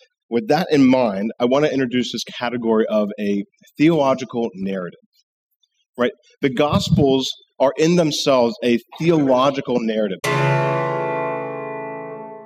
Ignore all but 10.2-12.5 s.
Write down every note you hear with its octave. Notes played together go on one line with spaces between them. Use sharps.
C#3 E3 A3 F4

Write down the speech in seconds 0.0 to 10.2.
with that in mind, I want to introduce this category of a theological narrative. Right? The Gospels are in themselves a theological narrative.